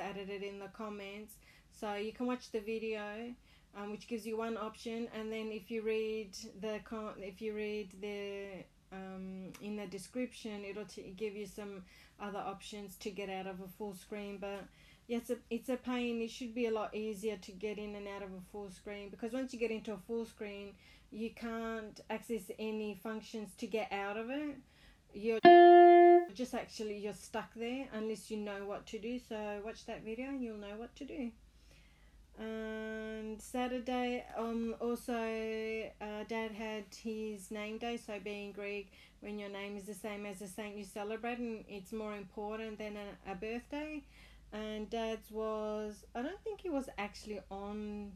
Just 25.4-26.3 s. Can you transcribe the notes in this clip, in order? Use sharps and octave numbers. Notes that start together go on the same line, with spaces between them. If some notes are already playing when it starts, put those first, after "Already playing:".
F4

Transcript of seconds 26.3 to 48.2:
just actually you're stuck there unless you know what to do. So watch that video and you'll know what to do and Saturday, um, also, uh, Dad had his name day. So, being Greek, when your name is the same as the saint you celebrate, and it's more important than a, a birthday. And Dad's was, I don't think he was actually on,